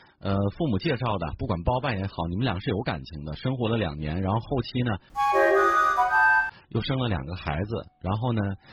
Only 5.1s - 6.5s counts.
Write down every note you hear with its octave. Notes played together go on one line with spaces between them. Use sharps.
G#5 C#6
F4 G4 C#5 D#5
D6 D#6 F#6
F#5 B5
A5 G6